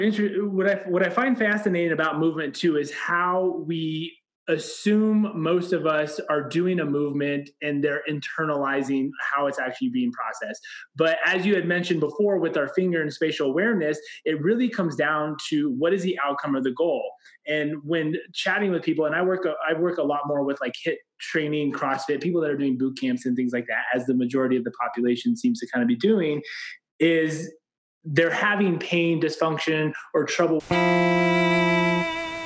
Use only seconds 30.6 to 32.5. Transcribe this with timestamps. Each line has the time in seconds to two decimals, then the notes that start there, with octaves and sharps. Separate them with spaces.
30.71 F3 E4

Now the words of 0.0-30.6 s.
interesting, what I what I find fascinating about movement too is how we assume most of us are doing a movement and they're internalizing how it's actually being processed. But as you had mentioned before with our finger and spatial awareness, it really comes down to what is the outcome or the goal. And when chatting with people, and I work I work a lot more with like HIIT training, CrossFit, people that are doing boot camps and things like that, as the majority of the population seems to kind of be doing, is they're having pain, dysfunction, or trouble